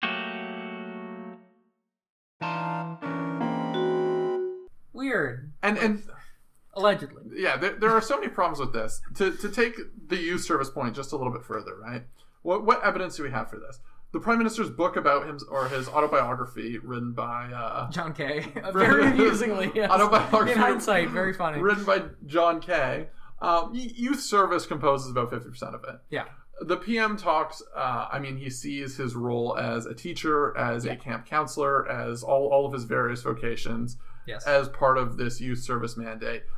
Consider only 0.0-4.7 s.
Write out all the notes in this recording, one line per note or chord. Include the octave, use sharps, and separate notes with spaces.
F#3 A3 A#3 F#4 G4
E3 D4 D#4 F5 A5 C6
E3 C#4 D4 A#4
G#3 A#3 C4 B5
F#4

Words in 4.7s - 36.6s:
Weird, and and allegedly. yeah, there, there are so many problems with this. To, to take the youth service point just a little bit further, right? What, what evidence do we have for this? The prime minister's book about him, or his autobiography, written by uh, John Kay, very amusingly. Yes. Autobiography. In hindsight, very funny. written by John Kay. Um, youth service composes about fifty percent of it. Yeah. The PM talks. Uh, I mean, he sees his role as a teacher, as a camp counselor, as all all of his various vocations Yes. as part of this youth service mandate.